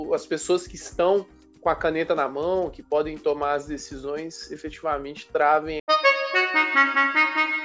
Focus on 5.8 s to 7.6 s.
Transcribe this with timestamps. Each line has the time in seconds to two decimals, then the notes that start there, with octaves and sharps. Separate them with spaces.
5.89 D#5
6.04 C#5
6.35 F#4
6.55 D#4
6.76 C#4
6.96 C#4
7.16 D#4
7.37 D#4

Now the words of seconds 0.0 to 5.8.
as pessoas que estão com a caneta na mão, que podem tomar as decisões, efetivamente travem